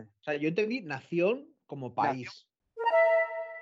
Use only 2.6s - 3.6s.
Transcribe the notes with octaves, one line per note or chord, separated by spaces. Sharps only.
A#4
A#5
E5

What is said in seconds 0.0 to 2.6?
O sea, yo entendí nación como país.